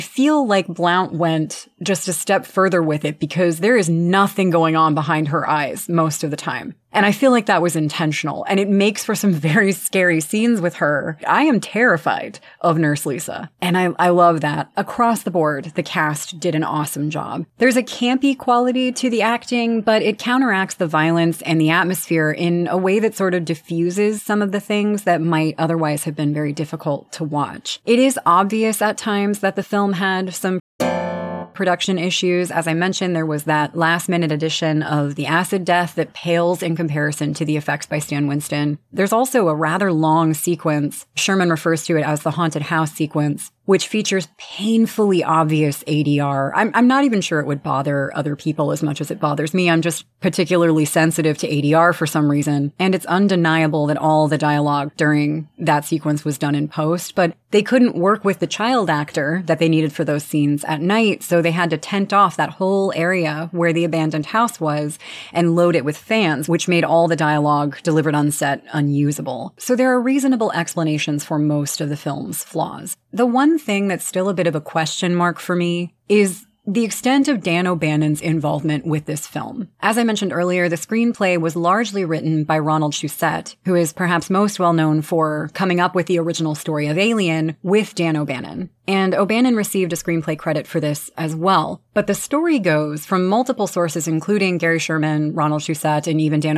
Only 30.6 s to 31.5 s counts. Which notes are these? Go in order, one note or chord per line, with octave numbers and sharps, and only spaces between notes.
F#2 F3 A3 B3 D5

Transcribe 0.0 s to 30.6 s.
feel like Blount went just a step further with it because there is nothing going on behind her eyes most of the time. And I feel like that was intentional and it makes for some very scary scenes with her. I am terrified of Nurse Lisa. And I, I love that. Across the board, the cast did an awesome job. There's a campy quality to the acting, but it counteracts the violence and the atmosphere in a way that sort of diffuses some of the things that might otherwise have been very difficult to watch. It is obvious at times that the film had some